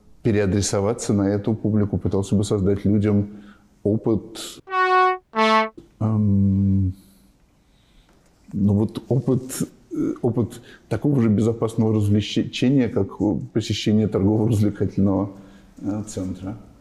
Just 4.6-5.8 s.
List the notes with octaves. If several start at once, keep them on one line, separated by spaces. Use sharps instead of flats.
F#4
A3